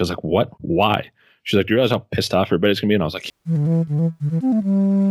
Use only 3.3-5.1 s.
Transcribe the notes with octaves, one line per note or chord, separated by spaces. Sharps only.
E3
D3
E3
D3
E3
D3
E3
C4
A3
G3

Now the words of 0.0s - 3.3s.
was like, "What? Why?" She's like, "Do you realize how pissed off everybody's gonna be?" And I was like,